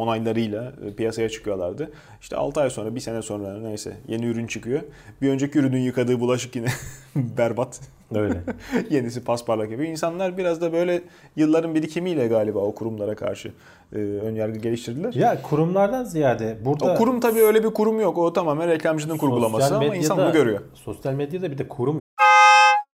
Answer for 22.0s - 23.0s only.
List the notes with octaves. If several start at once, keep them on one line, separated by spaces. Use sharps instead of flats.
C5 G#5 D#6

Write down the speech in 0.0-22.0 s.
onaylarıyla e, piyasaya çıkıyorlardı. İşte 6 ay sonra, bir sene sonra neyse yeni ürün çıkıyor. Bir önceki ürünün yıkadığı bulaşık yine berbat. Öyle. Yenisi pasparlak yapıyor. İnsanlar biraz da böyle yılların birikimiyle galiba o kurumlara karşı e, önyargı geliştirdiler. ya kurumlardan ziyade burada O kurum tabii öyle bir kurum yok. O tamamen reklamcının kurgulaması sosyal ama insan medyada- bunu görüyor. Sosyal medyada bir de kurum